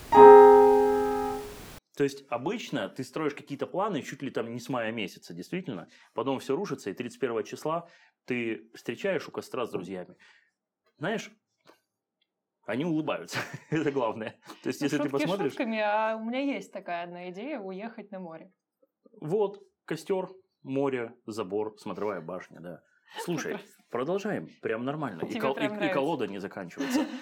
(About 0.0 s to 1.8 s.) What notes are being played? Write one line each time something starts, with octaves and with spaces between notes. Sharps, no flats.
C4 G#4 A#5